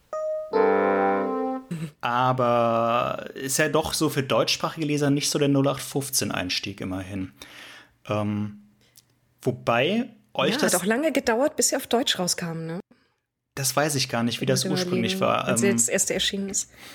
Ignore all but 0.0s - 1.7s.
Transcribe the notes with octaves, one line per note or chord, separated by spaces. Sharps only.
D#5
G2 G3 C4 A4 A#4